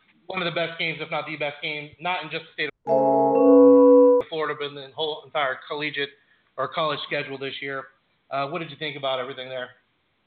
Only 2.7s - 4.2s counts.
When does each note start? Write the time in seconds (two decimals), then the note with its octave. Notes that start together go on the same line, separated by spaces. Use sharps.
2.87 C#3 A3 A#4 C5 E5 G#5
3.35 C#4 B4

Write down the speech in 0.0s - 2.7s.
one of the best games, if not the best game, not in just the state